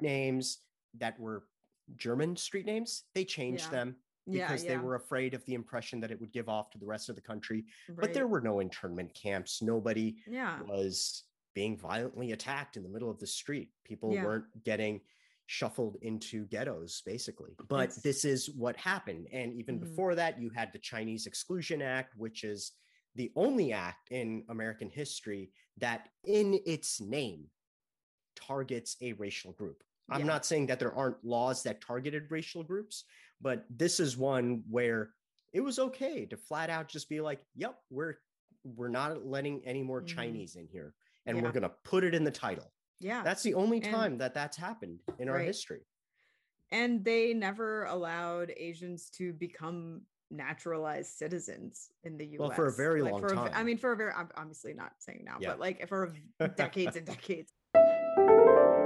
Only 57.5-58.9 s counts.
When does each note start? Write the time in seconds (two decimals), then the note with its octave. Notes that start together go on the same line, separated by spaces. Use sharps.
57.75 E5
58.17 G4
58.28 A4
58.38 A#4
58.47 C5
58.56 D5